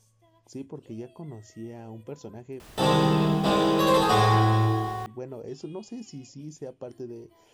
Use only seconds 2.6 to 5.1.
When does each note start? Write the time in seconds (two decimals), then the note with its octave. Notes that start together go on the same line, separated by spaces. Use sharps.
2.78 C2 C3 D#3 G#3 A4
3.44 C2 C3 D#3 G#3
3.79 C#5
3.87 C5
3.94 A4
4.02 G#4
4.09 A2 G#3 F#4